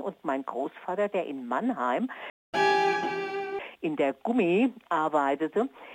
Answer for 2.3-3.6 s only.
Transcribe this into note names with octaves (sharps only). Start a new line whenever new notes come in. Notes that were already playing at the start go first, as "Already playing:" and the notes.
G4 G#5
G4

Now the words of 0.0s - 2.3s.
Und mein Großvater, der in Mannheim